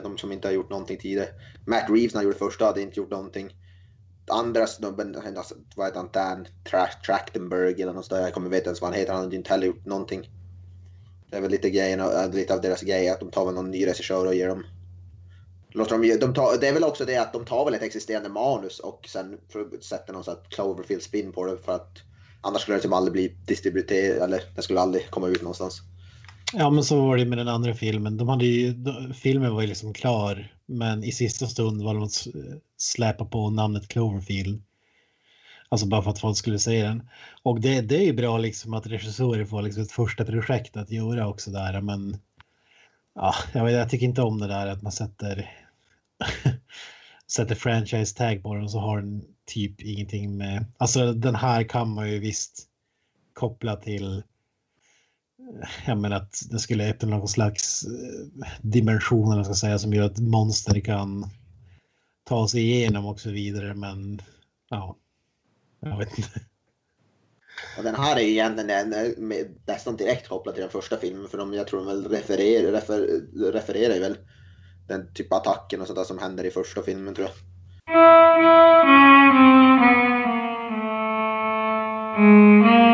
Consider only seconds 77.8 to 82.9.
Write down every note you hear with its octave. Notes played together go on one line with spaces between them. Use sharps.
E4
E4
C#4
C4
B3
A#3
A3
G#3
A#3